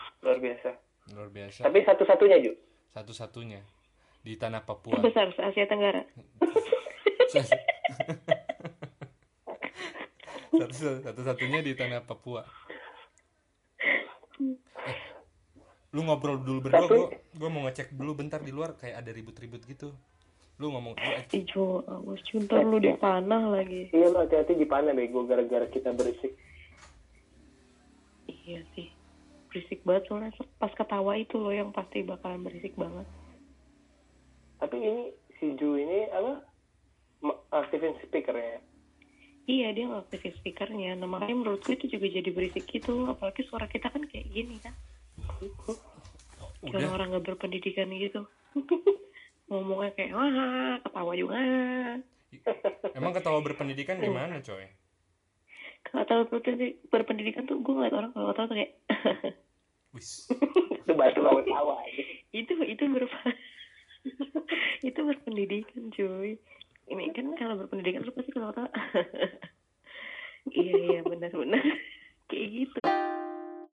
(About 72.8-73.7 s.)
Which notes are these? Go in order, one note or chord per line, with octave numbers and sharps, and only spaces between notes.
D#4 F4 G4